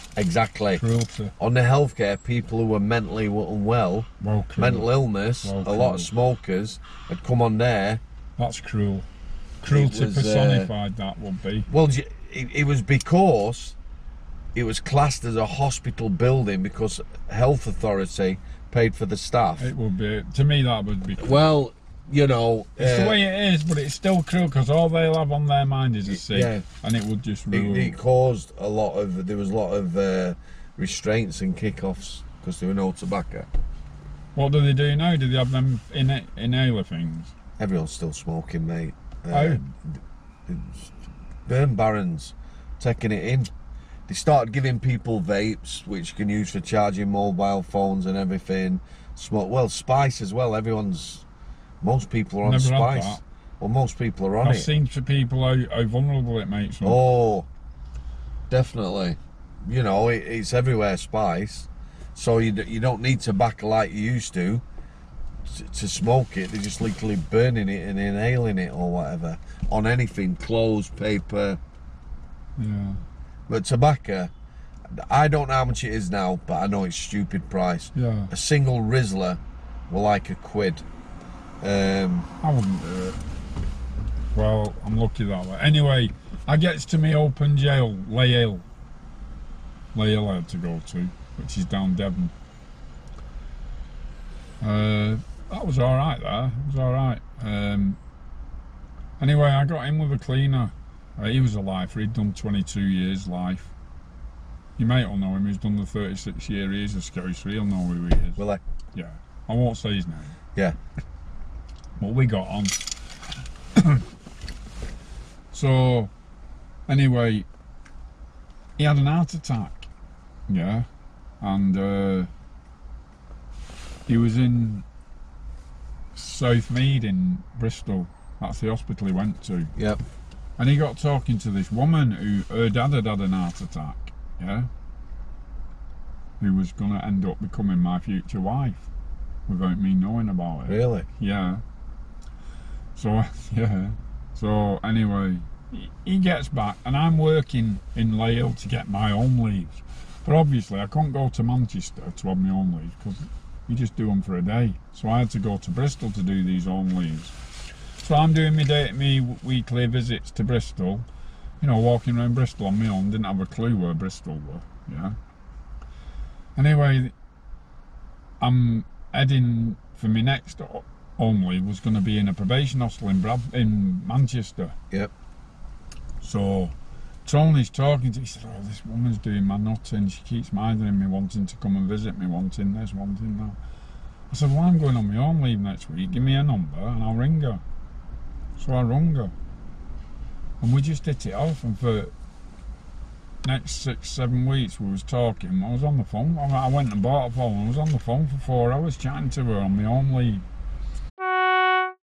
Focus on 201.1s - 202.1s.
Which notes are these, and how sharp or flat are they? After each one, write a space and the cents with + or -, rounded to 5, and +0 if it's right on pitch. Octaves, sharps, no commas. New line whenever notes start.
F#4 +5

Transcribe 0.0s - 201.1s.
exactly. Cruelty. On the healthcare, people who were mentally unwell, Well, mental illness, Well, a lot of smokers had come on there. That's cruel. Cruelty was, uh, personified. that would be. Well, it, it was because it was classed as a hospital building because health authority paid for the staff. It would be. To me, that would be. Cruel. Well, you know, It's uh, the way it is, but it's still cruel because all they'll have on their mind is a cig, Yeah. and it would just it, it caused a lot of there was a lot of uh, restraints and kick-offs because there were no tobacco. What do they do now? Do they have them in inhaler things? Everyone's still smoking, mate. Uh, Oh. burn barons taking it in. They started giving people vapes, which you can use for charging mobile phones and everything. Smoke well, spice as well. Everyone's, most people are on Never spice. Well, most people are on I've it. seen for people how, how vulnerable it makes them. Oh, definitely. You know, it, it's everywhere spice. So you, you don't need tobacco like you used to. to, to smoke it. They're just literally burning it and inhaling it or whatever on anything, clothes, paper. Yeah. But tobacco, I don't know how much it is now, but I know it's stupid price. Yeah. A single Rizla were like a quid. Um, I wouldn't do it. Well, I'm lucky that way. Anyway, I gets to me open jail, Leyhill. Lay Hill I had to go to, which is down Devon. Uh, that was alright there. It was alright. Um, anyway, I got in with a cleaner. Uh, he was a lifer. He'd done 22 years life. You might all know him. He's done the 36 year. He's a so he'll know who he is. will I? Yeah. I won't say his name. Yeah. But we got on. so, anyway, he had an heart attack. Yeah. And uh, he was in Southmead in Bristol. That's the hospital he went to. Yep. And he got talking to this woman who her dad had had an heart attack, yeah, who was going to end up becoming my future wife without me knowing about it. Really? Yeah. So, yeah. So, anyway, he- gets back, and I'm working in Lale to get my own leaves. But obviously, I couldn't go to Manchester to have my own leaves because you just do them for a day. So, I had to go to Bristol to do these own leaves. So, I'm doing my, day, me weekly visits to Bristol, you know, walking around Bristol on my own, didn't have a clue where Bristol were, yeah. Anyway, I'm heading for my next only was going to be in a probation hostel in Brad- in Manchester. Yep. So Tony's talking to. He said, "Oh, this woman's doing my nutting. She keeps minding me, wanting to come and visit me, wanting this, wanting that." I said, "Well, I'm going on my own leave next week. Give me a number and I'll ring her." So I rung her, and we just hit it off. And for next six, seven weeks, we was talking. I was on the phone. I I went and bought a phone. I was on the phone for four hours chatting to her on my own leave.